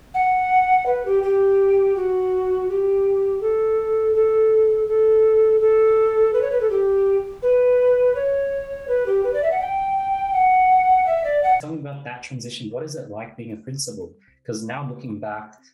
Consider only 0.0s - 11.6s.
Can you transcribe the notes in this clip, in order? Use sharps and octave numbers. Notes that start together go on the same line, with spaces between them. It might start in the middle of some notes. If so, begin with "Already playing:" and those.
F#5
B4
G4
G4
F#4
G4
A4
A4
A4
A4
B4
C#5
B4
A4
G4
B4
C#5
B4
G4
B4
D5
E5
F#5
G5
F#5
E5
D5
F#5